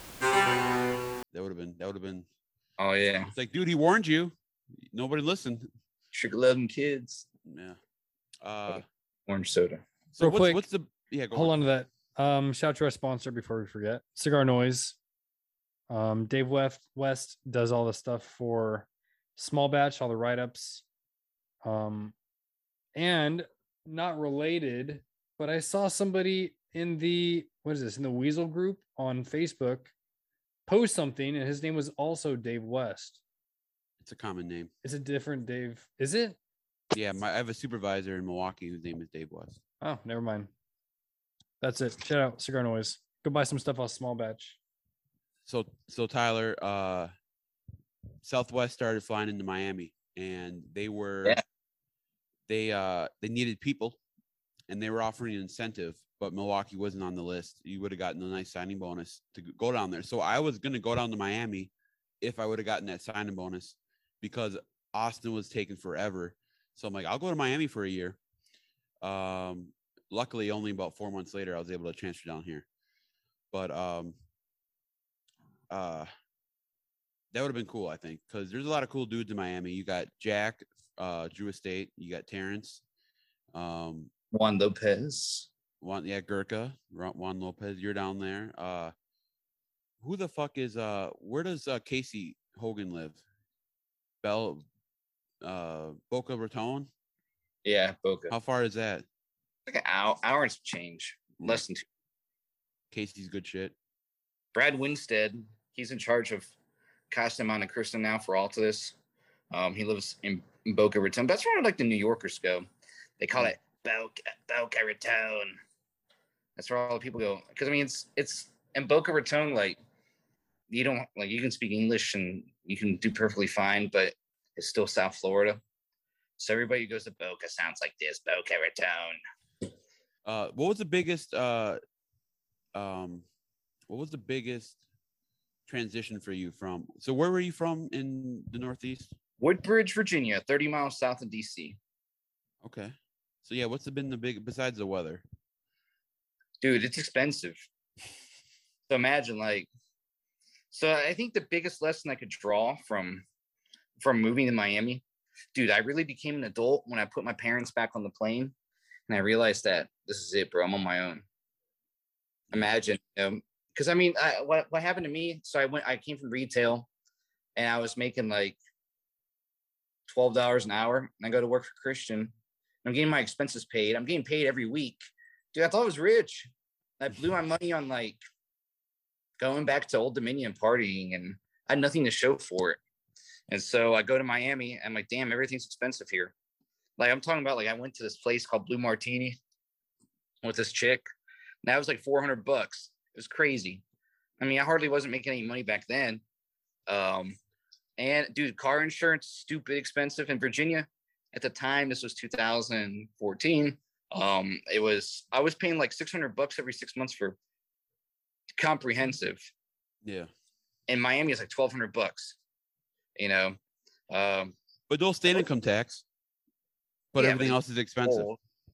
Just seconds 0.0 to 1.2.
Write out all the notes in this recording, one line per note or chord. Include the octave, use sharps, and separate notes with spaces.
C3
G3
B2